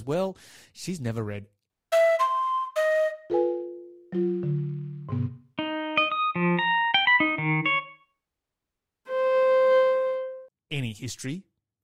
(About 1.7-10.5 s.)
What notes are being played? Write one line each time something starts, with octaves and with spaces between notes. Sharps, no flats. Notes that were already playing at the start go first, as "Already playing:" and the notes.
E5
C6
D#5
F4 A4 B4 G#5
F#3 F4
D3
G#2 C3 B3
D#4
D#5
D#6
F3
A#5
G5
B5
D#4
D#3
C#5
C5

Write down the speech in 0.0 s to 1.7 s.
Well, she's never read